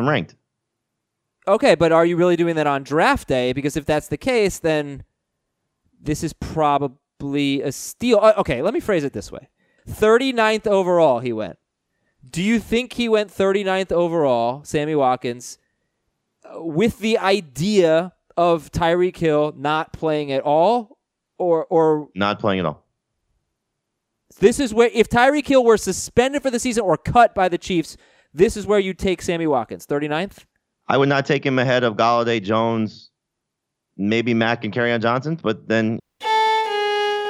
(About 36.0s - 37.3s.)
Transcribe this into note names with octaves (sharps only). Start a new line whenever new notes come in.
A4
G#4